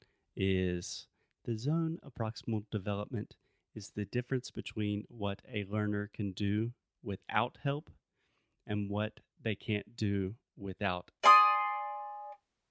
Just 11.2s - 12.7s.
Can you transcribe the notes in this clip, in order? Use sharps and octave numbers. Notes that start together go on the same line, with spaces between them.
D5 G#5 C6 D#6